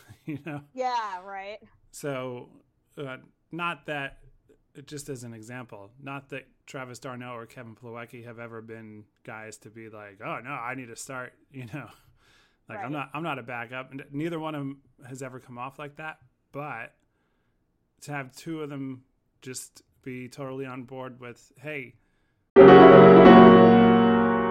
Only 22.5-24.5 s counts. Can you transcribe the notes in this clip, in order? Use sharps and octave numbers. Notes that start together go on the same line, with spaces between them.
C#3 F#3 A#3 G4
F#4
E4
C#3 F#3 A#3
E4
A#2 F#3 A#3 F#4